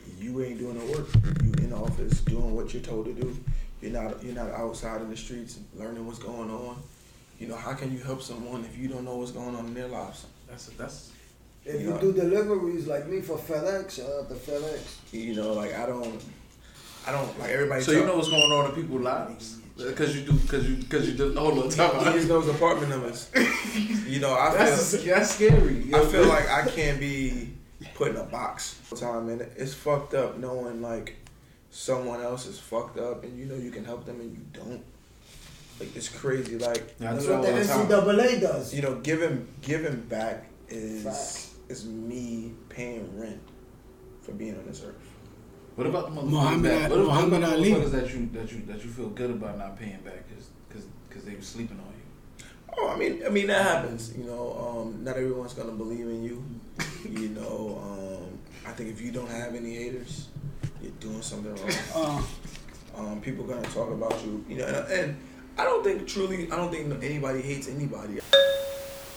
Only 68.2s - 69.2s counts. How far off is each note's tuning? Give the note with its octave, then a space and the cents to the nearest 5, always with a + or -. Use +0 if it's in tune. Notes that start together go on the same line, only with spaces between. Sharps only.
C#5 -10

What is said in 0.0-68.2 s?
you ain't doing the work. You in the office doing what you're told to do. You're not, you're not outside in the streets learning what's going on. You know, how can you help someone if you don't know what's going on in their lives? That's that's If Yeah. you do deliveries like me for FedEx, shout out to FedEx. You know, like I don't, I don't like everybody. so you know what's going on in people's lives because you do because you because you do. Hold on, talk He about just knows apartment numbers. you know, I feel. That's that's scary. I feel like I can't be put in a box all the time, and it's fucked up knowing like someone else is fucked up, and you know you can help them, and you don't. Like it's crazy. Like Yeah, That's what that the all the time. NCAA does. you know, giving giving back is Fact. is me paying rent for being on this earth. What about the motherfuckers Muhammad that, Ali- what, what Muhammad about the Ali. motherfuckers that you that you that you feel good about not paying back because because they were sleeping on you? Oh, I mean, I mean that happens. You know, um, not everyone's gonna believe in you. You know, um, I think if you don't have any haters, you're doing something wrong. Uh, Um, people gonna talk about you. You know, and, and I don't think truly, I don't think anybody hates anybody.